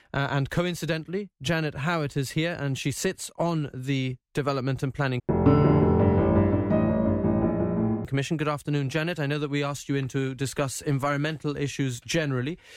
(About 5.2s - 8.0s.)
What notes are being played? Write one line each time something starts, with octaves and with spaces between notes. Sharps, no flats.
F1
D3
F1
F1
G2
A1
G2
G2
A1 D#5
A1
G2
A1
A#1
A#1
A2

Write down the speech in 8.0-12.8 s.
Commission. Good afternoon, Janet. I know that we asked you in to discuss environmental issues generally,